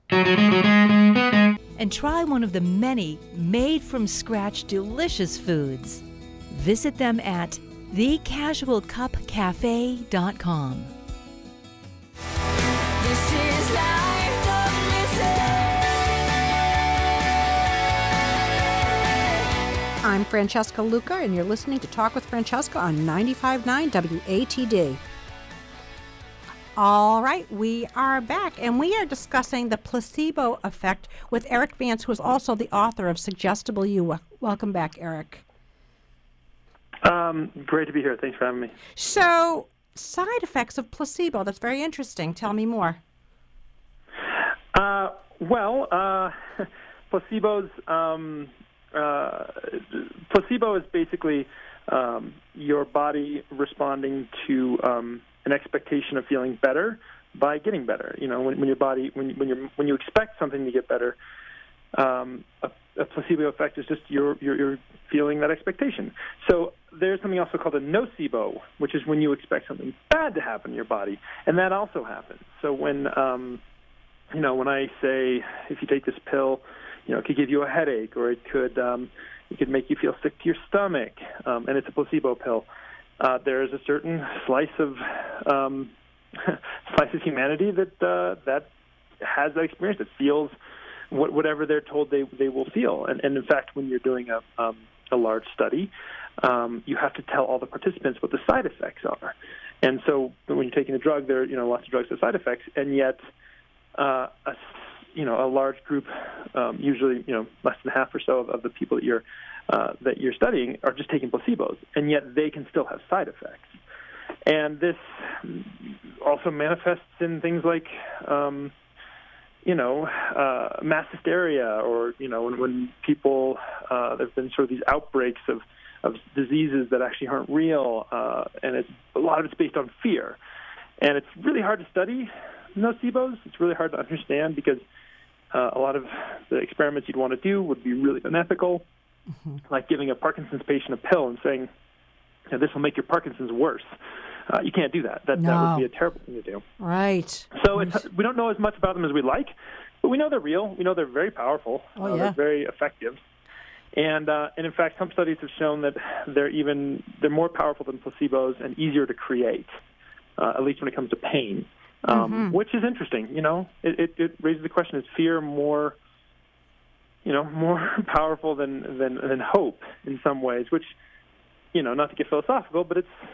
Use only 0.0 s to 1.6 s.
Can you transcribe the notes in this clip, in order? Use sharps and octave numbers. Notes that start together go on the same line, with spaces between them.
F#3
F#3
G#3
F#3
G#3
G#3
B3
G#3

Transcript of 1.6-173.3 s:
and try one of the many made from scratch delicious foods. Visit them at thecasualcupcafe.com. This is life, I'm Francesca Luca, and you're listening to Talk with Francesca on 95.9 WATD. All right, we are back, and we are discussing the placebo effect with Erik Vance, who is also the author of Suggestible You. Welcome back, Erik. Um, great to be here. Thanks for having me. So, side effects of placebo. That's very interesting. Tell me more. Uh, well, uh, placebos. Um, uh, placebo is basically um, your body responding to um, an expectation of feeling better by getting better. You know, when, when your body, when when you when you expect something to get better, um, a, a placebo effect is just you're, you're you're feeling that expectation. So there's something also called a nocebo, which is when you expect something bad to happen in your body, and that also happens. So when um, you know, when I say if you take this pill, you know, it could give you a headache, or it could um, it could make you feel sick to your stomach, um, and it's a placebo pill. Uh, there is a certain slice of um, slice of humanity that uh, that has that experience that feels what, whatever they're told they they will feel, and, and in fact, when you're doing a um, a large study, um, you have to tell all the participants what the side effects are. And so, when you're taking a drug, there you know lots of drugs with side effects, and yet uh, a you know a large group, um, usually you know less than half or so of, of the people that you're uh, that you're studying are just taking placebos, and yet they can still have side effects. And this also manifests in things like um, you know uh, mass hysteria, or you know when, when people uh, there've been sort of these outbreaks of of diseases that actually aren't real, uh, and it's a lot of it's based on fear, and it's really hard to study nocebos. It's really hard to understand because uh, a lot of the experiments you'd want to do would be really unethical, like giving a Parkinson's patient a pill and saying, you know, "This will make your Parkinson's worse." Uh, you can't do that. That that would be a terrible thing to do. Right. So it's, we don't know as much about them as we'd like, but we know they're real. We know they're very powerful. Oh, uh, yeah. They're very effective. And uh, and in fact, some studies have shown that they're even they're more powerful than placebos and easier to create, uh, at least when it comes to pain, um, Mm-hmm. which is interesting. You know, it, it, it raises the question: Is fear more, you know, more powerful than than than hope in some ways? Which, you know, not to get philosophical, but it's